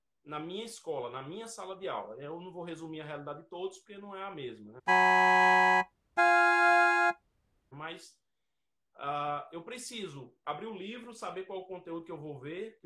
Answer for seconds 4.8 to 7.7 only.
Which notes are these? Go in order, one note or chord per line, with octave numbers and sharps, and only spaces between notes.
F#3 G#5 B5
F4 F5 G#5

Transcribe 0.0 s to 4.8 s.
na minha escola, na minha sala de aula. Eu não vou resumir a realidade de todos, porque não é a mesma, né?